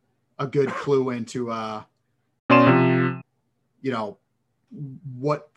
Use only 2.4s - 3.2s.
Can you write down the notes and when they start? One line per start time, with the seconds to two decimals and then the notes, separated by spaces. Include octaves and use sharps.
2.50 B2 C#4 D5 C6 D#7 E7
2.67 C3 F3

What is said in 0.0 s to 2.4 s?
a good clue into uh